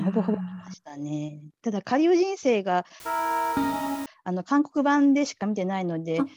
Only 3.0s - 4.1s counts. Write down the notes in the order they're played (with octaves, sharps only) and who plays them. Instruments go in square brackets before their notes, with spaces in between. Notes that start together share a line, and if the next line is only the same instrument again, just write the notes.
[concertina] E4 A#4
[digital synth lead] C#4 [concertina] D#5 A#5